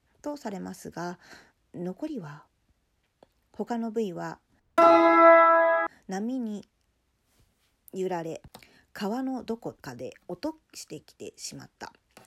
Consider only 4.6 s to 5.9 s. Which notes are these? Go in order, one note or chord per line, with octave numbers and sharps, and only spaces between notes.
E4 G#4